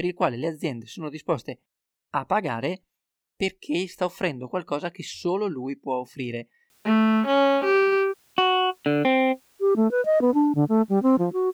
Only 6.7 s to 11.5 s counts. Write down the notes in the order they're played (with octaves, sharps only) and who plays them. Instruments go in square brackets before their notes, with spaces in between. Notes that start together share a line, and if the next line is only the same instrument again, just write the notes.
[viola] A3
C#4
G4
[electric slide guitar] F#4
D3
C4
[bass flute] G4
A3
B4
D#5
B3
D4
D3
A3
G3
C4
F3
F#4